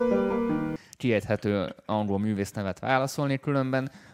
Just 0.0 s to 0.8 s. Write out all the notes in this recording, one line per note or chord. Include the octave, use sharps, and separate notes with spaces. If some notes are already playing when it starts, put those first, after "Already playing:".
Already playing: A#3 B4
G3
A#3
D#3